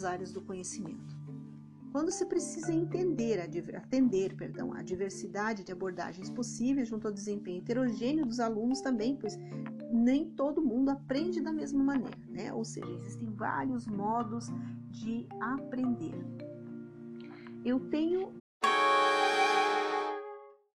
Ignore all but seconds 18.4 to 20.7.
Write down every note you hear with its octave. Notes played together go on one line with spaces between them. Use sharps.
D#4 F#4 G#4 A4 C#5 G5 G#5